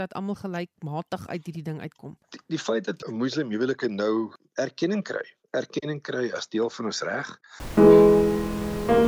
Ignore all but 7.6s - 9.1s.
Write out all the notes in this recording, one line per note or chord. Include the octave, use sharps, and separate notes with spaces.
E3 G#3
A#3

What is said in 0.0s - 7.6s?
dat almal gelykmatig uit hierdie ding uitkom? Die, die feit dat 'n moslim huwelike nou erkenning kry erkenning kry as deel van ons reg,